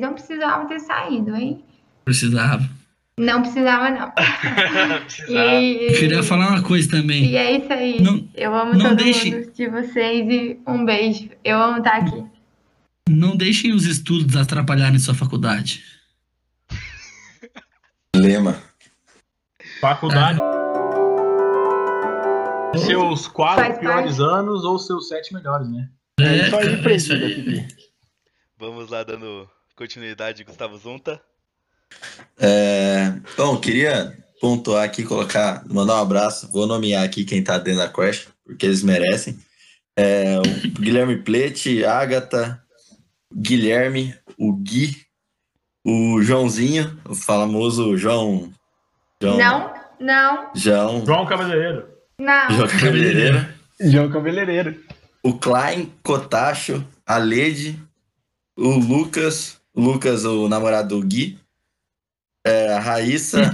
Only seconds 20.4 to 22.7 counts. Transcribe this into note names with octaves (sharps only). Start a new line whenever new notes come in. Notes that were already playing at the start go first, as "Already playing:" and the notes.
Already playing: D3 F#3 A3 C5 D5 E5 F#5
F#4
C3 E3 G3 F#4
F#4 G4
A4
B4
C5
A4
B4
B4
A2 F#3 A3 A4
G4
B4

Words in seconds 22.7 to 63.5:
Ah, seus quatro Faz piores anos ou seus sete melhores, né? É isso aí, cara, é isso aí. Pipi. Vamos lá, dando continuidade, Gustavo Zunta. É, bom, queria pontuar aqui, colocar, mandar um abraço. Vou nomear aqui quem tá dentro da Crash, porque eles merecem. É, o Guilherme Plete, Agatha, Guilherme, o Gui, o Joãozinho, o famoso João. João Não, não, João, João Cabeleireiro. não. João Cabeleireiro. João Cabeleireiro. o Klein, Cotacho, a Lede, o Lucas, o Lucas, o namorado do Gui, é, a Raíssa,